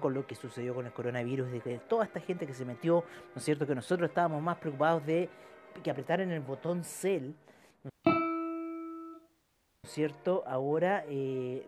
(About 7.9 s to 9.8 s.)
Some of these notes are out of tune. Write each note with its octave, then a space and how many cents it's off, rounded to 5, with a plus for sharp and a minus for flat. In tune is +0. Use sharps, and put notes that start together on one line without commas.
E4 -5